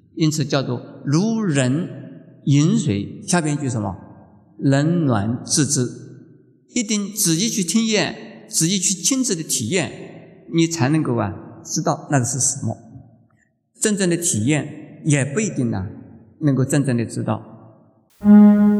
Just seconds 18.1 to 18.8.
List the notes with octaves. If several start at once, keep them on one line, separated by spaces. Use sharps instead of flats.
G#3